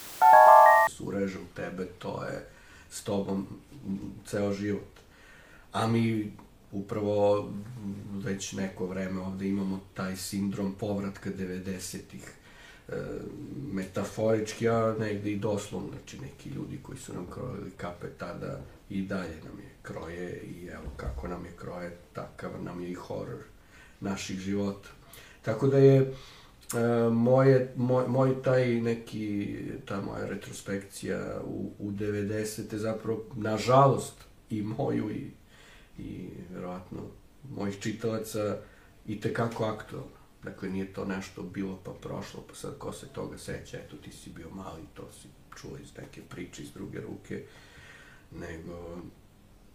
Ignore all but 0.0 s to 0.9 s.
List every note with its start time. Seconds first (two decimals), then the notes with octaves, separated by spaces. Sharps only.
0.21 F#5 A5 F6
0.33 D#5 F#5 G#5 B5 C#6 G#6
0.47 E5 A5 C6 D6
0.66 A#6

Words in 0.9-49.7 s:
se ureže u tebe, to je s tobom ceo život. A mi upravo već neko vreme ovde imamo taj sindrom povratka 90-ih, e, metaforički, a negde i doslovno, znači neki ljudi koji su nam krojili kape tada i dalje nam je kroje i evo kako nam je kroje, takav nam je i horor naših života. Tako da je e, moje, moj, moj taj neki, ta moja retrospekcija u, u 90. zapravo, nažalost, i moju i, i verovatno mojih čitalaca i tekako aktualna. Dakle, nije to nešto bilo pa prošlo, pa sad ko se toga seća, eto ti si bio mali, to si čuo iz neke priče iz druge ruke, nego,